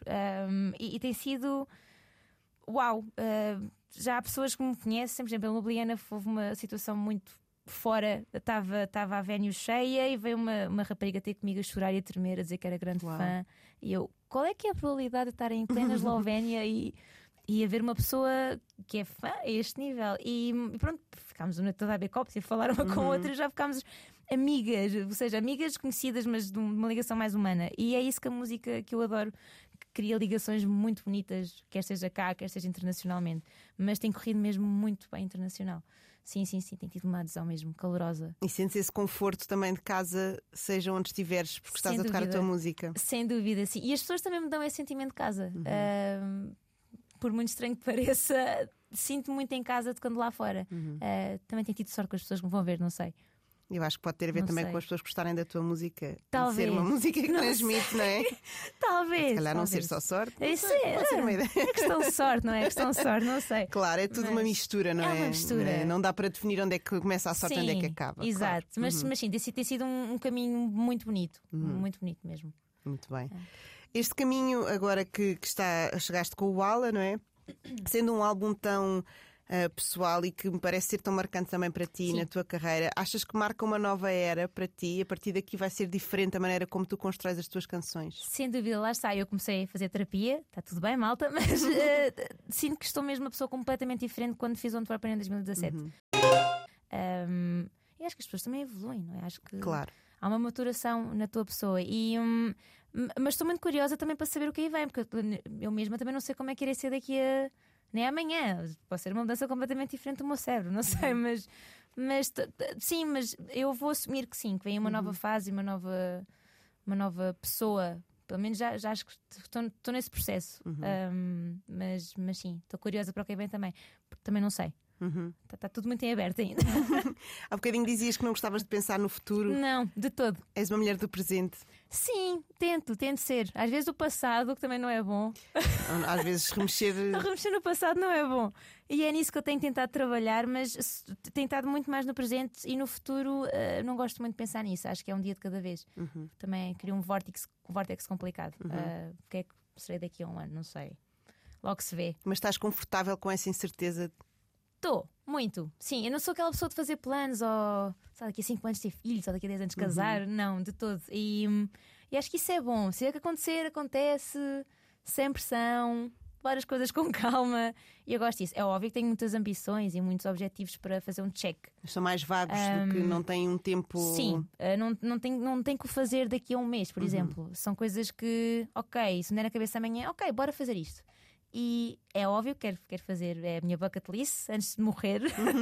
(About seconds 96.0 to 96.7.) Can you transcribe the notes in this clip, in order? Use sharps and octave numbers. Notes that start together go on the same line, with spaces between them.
G#4
C5
F5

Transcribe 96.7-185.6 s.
Um, e acho que as pessoas também evoluem, não é? Acho que Claro. há uma maturação na tua pessoa. E, hum, m- mas estou muito curiosa também para saber o que aí vem, porque eu mesma também não sei como é que irei ser daqui a. Nem amanhã, pode ser uma mudança completamente diferente do meu cérebro, não sei, mas, mas t- sim, mas eu vou assumir que sim, que vem uma nova fase, uma nova, uma nova pessoa. Pelo menos já, já acho que estou, nesse processo. Um, mas, mas sim, estou curiosa para o que vem também, porque também não sei. Está, está tudo muito em aberto ainda. Há bocadinho dizias que não gostavas de pensar no futuro. não, de todo. És uma mulher do presente. Sim, tento, tento ser. Às vezes o passado, que também não é bom. Às vezes remexer. Remexer no passado não é bom. E é nisso que eu tenho tentado trabalhar, mas estado muito mais no presente e no futuro eh, não gosto muito de pensar nisso. Acho que é um dia de cada vez. Também cria um vórtice, um vórtice complicado. Eh, o que é que serei daqui a um ano? Não sei. Logo se vê. Mas estás confortável com essa incerteza? Estou, muito. Sim, eu não sou aquela pessoa de fazer planos ou sabe, daqui a 5 anos ter filhos ou daqui a 10 anos casar. Não, de todo. E, e acho que isso é bom. Se é que acontecer, acontece, sem pressão, várias coisas com calma. E eu gosto disso. É óbvio que tenho muitas ambições e muitos objetivos para fazer um check. São mais vagos do que não têm um tempo. Sim, eh, não, não, tenho, não tenho que o fazer daqui a um mês, por exemplo. São coisas que, ok, se me der na cabeça amanhã, ok, bora fazer isto. E é óbvio que quero, quero fazer, é a minha bucket list antes de morrer,